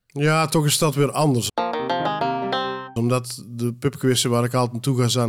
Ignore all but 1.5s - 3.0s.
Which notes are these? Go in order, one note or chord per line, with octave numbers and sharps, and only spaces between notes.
F3 A#3
D#3
C3
F3
D#3
G#3
C3 A#3
G3
C4
C3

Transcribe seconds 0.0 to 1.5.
Ja, toch is dat weer anders.